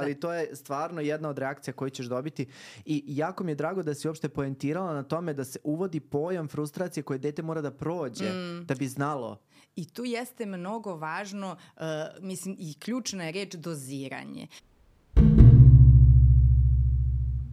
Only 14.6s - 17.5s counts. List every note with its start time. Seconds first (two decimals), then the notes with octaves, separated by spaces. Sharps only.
15.17 D#3 A3
15.38 C2 A#2